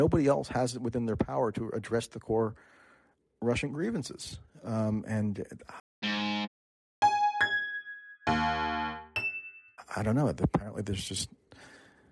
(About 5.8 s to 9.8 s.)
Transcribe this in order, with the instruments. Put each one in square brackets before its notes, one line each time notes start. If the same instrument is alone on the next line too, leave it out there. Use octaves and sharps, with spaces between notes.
[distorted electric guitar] G#2
[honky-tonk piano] G#5
G#6
D#2
E7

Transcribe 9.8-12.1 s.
I don't know. Apparently, there's just